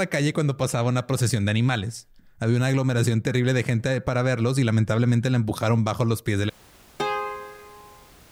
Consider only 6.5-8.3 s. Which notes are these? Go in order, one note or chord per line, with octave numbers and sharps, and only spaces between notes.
G#4 C5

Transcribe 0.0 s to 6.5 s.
la calle cuando pasaba una procesión de animales. Había una aglomeración terrible de gente para verlos y lamentablemente la empujaron bajo los pies del